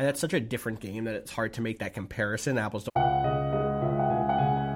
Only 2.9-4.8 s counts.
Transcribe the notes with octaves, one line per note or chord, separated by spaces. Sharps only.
C#2 F#5
C#3 D#5
G#3 D#5
C#2 E5
F#5
C#2 G#5
F#5
C#3 G#5
G#5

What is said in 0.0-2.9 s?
and that's such a different game that it's hard to make that comparison, apples to